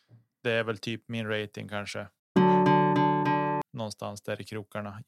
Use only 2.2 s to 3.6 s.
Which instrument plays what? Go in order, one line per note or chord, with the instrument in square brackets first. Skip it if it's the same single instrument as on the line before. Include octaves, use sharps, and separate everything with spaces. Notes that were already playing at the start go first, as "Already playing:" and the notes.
[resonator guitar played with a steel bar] D3 [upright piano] F#3
[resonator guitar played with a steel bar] D3
D3
D3